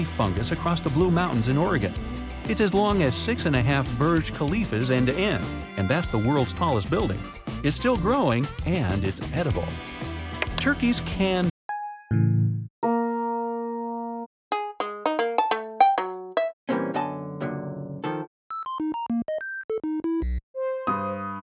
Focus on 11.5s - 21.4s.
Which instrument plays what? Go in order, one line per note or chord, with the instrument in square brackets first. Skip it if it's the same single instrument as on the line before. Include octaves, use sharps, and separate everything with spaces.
[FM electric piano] G#5
A2 C#3 E3
[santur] A#3 A#4
[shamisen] G#4
G#3
D#4
A#3
A5
A3
G5
F#3
E5
[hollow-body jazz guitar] A#2 E3 G3 A#3 C4 C#4
F#2 D3 B3 D#5 G#5 A5
C#2 F#2 A#2 D3
D#3 F3 A4
[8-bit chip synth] E6
C6
D#4
A#5
A#3
D#5
G6
A4
D#4
E4
B1
[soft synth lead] C5
[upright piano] G2 D#6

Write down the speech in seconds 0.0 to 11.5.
fungus across the Blue Mountains in Oregon. It's as long as six and a half Burj Khalifas end to end, and that's the world's tallest building. It's still growing, and it's edible. Turkeys can